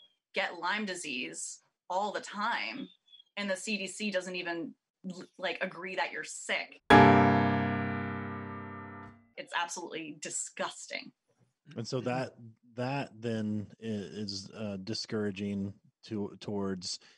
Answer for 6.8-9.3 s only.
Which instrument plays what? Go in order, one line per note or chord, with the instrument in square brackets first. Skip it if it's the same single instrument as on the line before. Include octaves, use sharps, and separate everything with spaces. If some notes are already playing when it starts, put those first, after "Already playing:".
[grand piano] G2 C3 A#3 A4 G#5 G#6